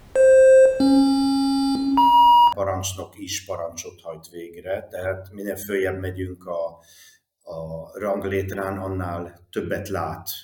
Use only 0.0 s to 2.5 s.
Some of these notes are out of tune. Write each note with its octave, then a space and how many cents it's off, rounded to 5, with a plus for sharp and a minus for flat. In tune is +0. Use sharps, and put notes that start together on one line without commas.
C5 +10
C#4 -25
A#5 +45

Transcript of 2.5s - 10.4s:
parancsnok is parancsot hajt végre, tehát minél följebb megyünk a, a ranglétrán, annál többet lát